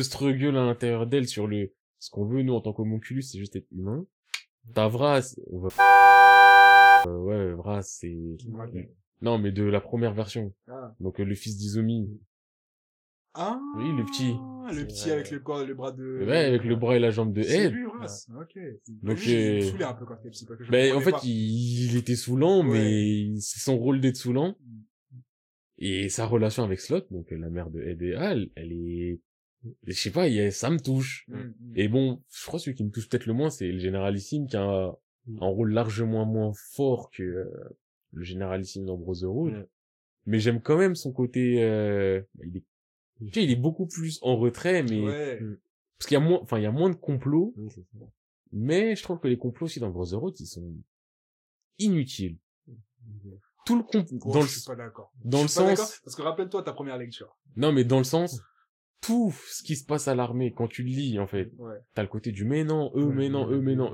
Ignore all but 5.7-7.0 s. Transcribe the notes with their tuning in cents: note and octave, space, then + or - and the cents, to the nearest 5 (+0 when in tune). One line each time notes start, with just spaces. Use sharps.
G4 +0 B4 +0 G5 +15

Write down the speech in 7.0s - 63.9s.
ouais Vras, c'est non mais de la première version. Ah. Donc euh, le fils d'Izomi, Ah. Oui, le petit. Le petit avec le corps, le bras de... ouais, avec le bras et la jambe de C'est lui, Ras. Ok. Donc, Lui, il me euh, saoulait un peu quand t'es petit, parce que je Ben, en fait, pas. il, il était saoulant, Ouais. mais c'est son rôle d'être saoulant. Mm. Et sa relation avec Slot, donc euh, la mère de Ed et Al, elle est, je sais pas, il ça me touche. Mm, mm. Et bon, je crois que celui qui me touche peut-être le moins, c'est le généralissime qui a un, un rôle largement moins fort que euh, le généralissime dans Brotherhood. Mais j'aime quand même son côté, euh, bah, il est, tu sais, il est beaucoup plus en retrait, mais Ouais. parce qu'il y a moins, enfin, il y a moins de complots. Mais je trouve que les complots aussi dans Brotherhood, ils sont inutiles. Tout le complot, Oh, dans le, je suis pas d'accord. dans le Je suis pas d'accord, sens, Parce que rappelle-toi ta première lecture. non mais dans le sens, tout ce qui se passe à l'armée, quand tu le lis, en fait, Ouais. t'as le côté du mais non, eux, mais non, eux, mais non,